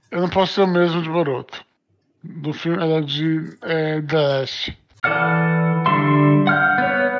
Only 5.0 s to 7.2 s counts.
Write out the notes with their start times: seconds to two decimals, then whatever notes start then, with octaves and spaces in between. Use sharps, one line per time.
5.04 E3 A4 D5 F#5 F6
5.86 D3 G3 E5 C6
6.47 F#5 F6 G6
6.78 B3 C#5